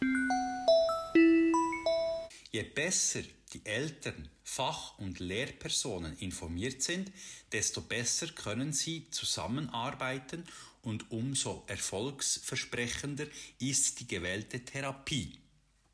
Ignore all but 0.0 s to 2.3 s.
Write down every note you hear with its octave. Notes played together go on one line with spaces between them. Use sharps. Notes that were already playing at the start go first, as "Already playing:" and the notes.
C4
F#6
F#5
E5
E6
E4
B5
C#7
E5